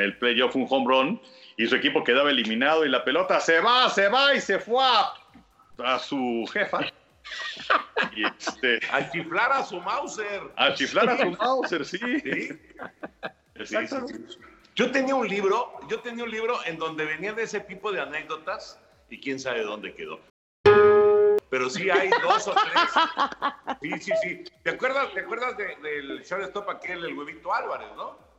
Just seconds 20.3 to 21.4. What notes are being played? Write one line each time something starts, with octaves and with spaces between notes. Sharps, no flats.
G#3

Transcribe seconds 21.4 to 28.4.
Pero sí hay dos o tres. Sí, sí, sí. ¿Te acuerdas, te acuerdas de- del shortstop aquel, el huevito Álvarez, no?